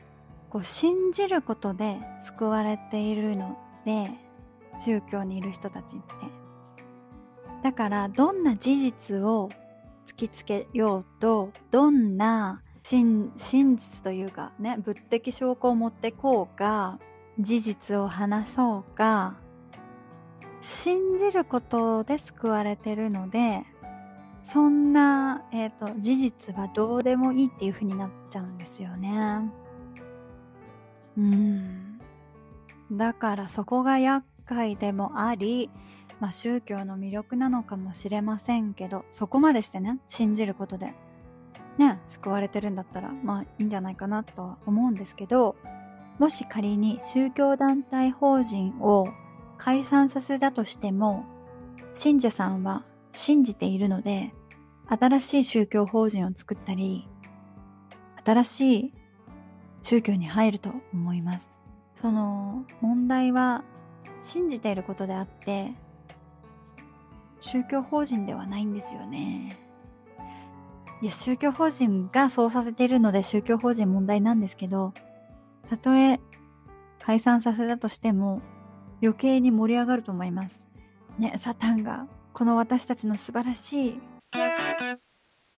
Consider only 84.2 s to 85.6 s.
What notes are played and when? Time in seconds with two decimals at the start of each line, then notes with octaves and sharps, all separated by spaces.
84.34 B3 E4
84.58 D4 F#4 A4
84.80 B3